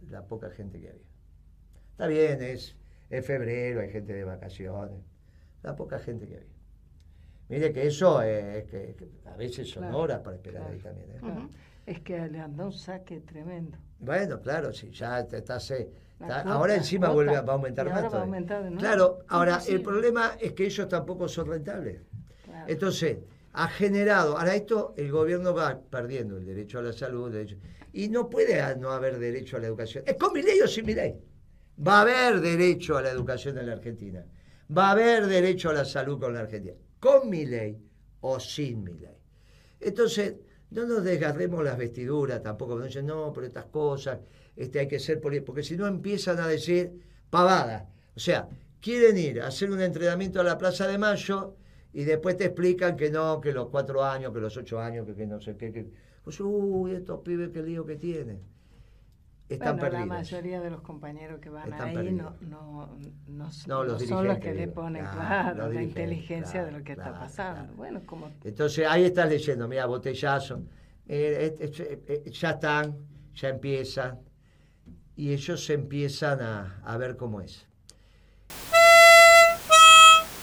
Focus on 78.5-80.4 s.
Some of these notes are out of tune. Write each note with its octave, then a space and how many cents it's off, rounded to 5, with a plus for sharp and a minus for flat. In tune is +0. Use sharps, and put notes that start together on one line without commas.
E5 +35
E5 -35